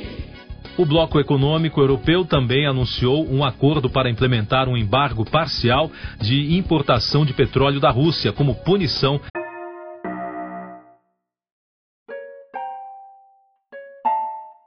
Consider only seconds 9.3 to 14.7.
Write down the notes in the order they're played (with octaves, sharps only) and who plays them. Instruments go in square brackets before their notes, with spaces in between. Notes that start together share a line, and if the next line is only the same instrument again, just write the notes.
[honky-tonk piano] F4 D#5 F5 A#5 A6 D#7
B1
[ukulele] A#4 C#5
C5 G5 A#5
C#5
D#5 F5 A5 A#5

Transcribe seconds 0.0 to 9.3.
O Bloco Econômico Europeu também anunciou um acordo para implementar um embargo parcial de importação de petróleo da Rússia como punição